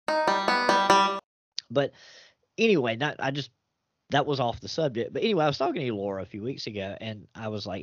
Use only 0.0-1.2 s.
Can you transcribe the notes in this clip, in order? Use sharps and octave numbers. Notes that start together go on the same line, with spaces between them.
D#4
G3
B3
G3
G3